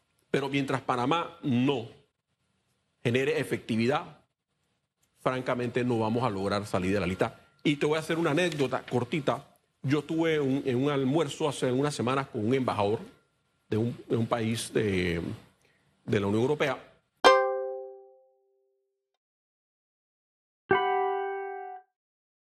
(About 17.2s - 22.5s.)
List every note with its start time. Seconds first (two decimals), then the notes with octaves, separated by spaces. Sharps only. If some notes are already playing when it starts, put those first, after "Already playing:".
17.25 G4 C5
20.71 G4 F#5 B5